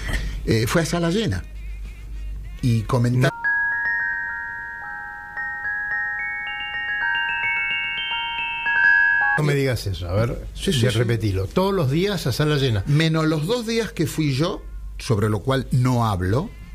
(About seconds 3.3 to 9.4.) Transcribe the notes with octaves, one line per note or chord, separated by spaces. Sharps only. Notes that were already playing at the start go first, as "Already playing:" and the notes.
Already playing: A#5 F6
G#6
A#5 F6 A#6
A#6
G6
G#6
A#5 F6
G#5 E6 G6
G#5 E6 G6 A#6
G#6
G#5 E6 G6 A#6
C#7
G#5 E6 G6 F7
F7
A#6
G#6
A#5 F6 G6
F7
E7
C#7
A#5 F6 E7
F7
F7
G7
A#5 F6 F7
E7
A#5 F6 G#6
G6
G#6
G#5 C#6 F6